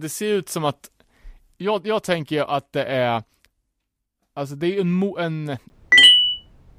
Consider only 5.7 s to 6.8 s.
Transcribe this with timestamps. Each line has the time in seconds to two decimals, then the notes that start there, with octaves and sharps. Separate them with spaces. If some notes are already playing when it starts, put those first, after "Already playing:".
5.92 B6
5.98 G7
6.03 F#7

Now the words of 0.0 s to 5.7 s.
det ser ut som att, jag, jag tänker ju att det är, alltså det är en, en